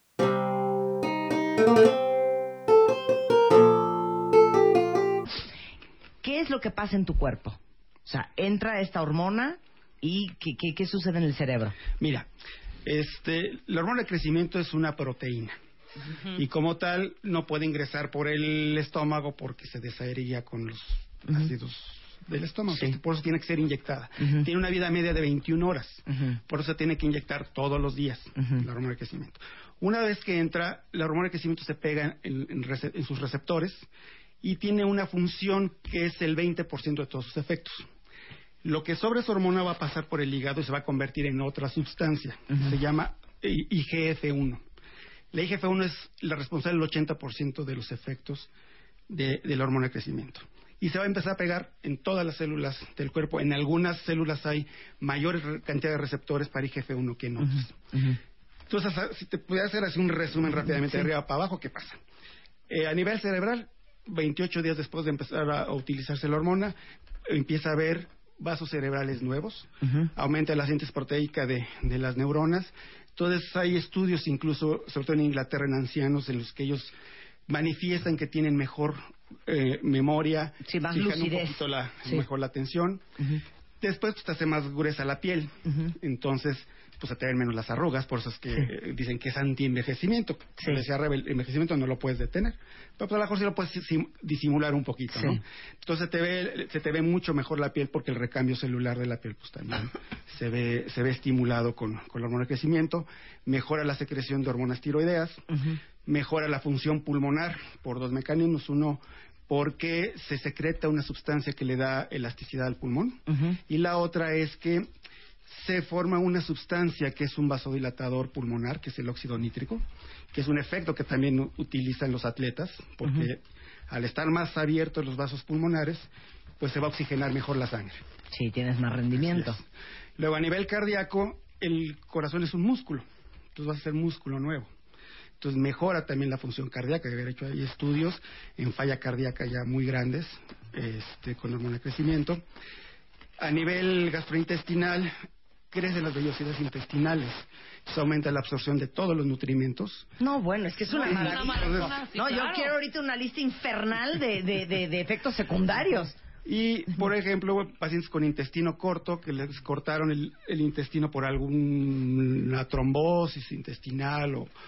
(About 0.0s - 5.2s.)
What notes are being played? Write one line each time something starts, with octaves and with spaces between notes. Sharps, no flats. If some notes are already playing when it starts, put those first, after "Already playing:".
C3 G3 C4
D#4
D#4
A3
A#3
A3
C4
A4
C5
C5
A#4
A#2 F3 A4
A4
G4
F4
G4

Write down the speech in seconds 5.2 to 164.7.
inyectada. ¿Qué es lo que pasa en tu cuerpo? O sea, entra esta hormona y ¿qué, qué, qué sucede en el cerebro? Mira, este, la hormona de crecimiento es una proteína. Y como tal, no puede ingresar por el estómago porque se desaería con los ácidos del estómago. Sí. Por eso tiene que ser inyectada. Tiene una vida media de 21 horas. Por eso tiene que inyectar todos los días la hormona de crecimiento. Una vez que entra, la hormona de crecimiento se pega en, en rece- en sus receptores y tiene una función que es el 20% de todos sus efectos. Lo que sobre esa hormona va a pasar por el hígado y se va a convertir en otra sustancia. Se llama eh, IGF-1. La IGF-1 es la responsable del 80% de los efectos de, de la hormona de crecimiento. Y se va a empezar a pegar en todas las células del cuerpo. En algunas células hay mayor cantidad de receptores para IGF-1 que en otras. Entonces, si te pudiera hacer así un resumen rápidamente de arriba para abajo, ¿qué pasa? Eh, a nivel cerebral, 28 días después de empezar a, utilizarse la hormona, empieza a haber vasos cerebrales nuevos, aumenta la síntesis proteica de, de las neuronas. Entonces, hay estudios incluso, sobre todo en Inglaterra, en ancianos, en los que ellos manifiestan que tienen mejor eh, memoria, Sí, más fijan lucidez. un poquito la, Sí. mejor la atención. Después pues, te hace más gruesa la piel, entonces pues se te ven menos las arrugas, por eso es que Sí. eh, dicen que es anti-envejecimiento. Sí. El envejecimiento no lo puedes detener, pero pues a lo mejor sí lo puedes sim- disimular un poquito, Sí. ¿no? Entonces te ve, se te ve mucho mejor la piel porque el recambio celular de la piel pues también se ve, se ve estimulado con, con la hormona de crecimiento, mejora la secreción de hormonas tiroideas, mejora la función pulmonar por dos mecanismos. Uno, porque se secreta una sustancia que le da elasticidad al pulmón. Y la otra es que se forma una sustancia que es un vasodilatador pulmonar, que es el óxido nítrico, que es un efecto que también utilizan los atletas, porque al estar más abiertos los vasos pulmonares, pues se va a oxigenar mejor la sangre. Sí, tienes más rendimiento. Luego, a nivel cardíaco, el corazón es un músculo, entonces va a ser músculo nuevo. Entonces mejora también la función cardíaca. De hecho, hay estudios en falla cardíaca ya muy grandes este, con hormona de crecimiento. A nivel gastrointestinal, crecen las vellosidades intestinales. Se aumenta la absorción de todos los nutrimentos. No, bueno, es que es una maravilla. no, yo quiero ahorita una lista infernal de, de, de, de efectos secundarios. Y, por ejemplo, pacientes con intestino corto, que les cortaron el, el intestino por alguna trombosis intestinal o,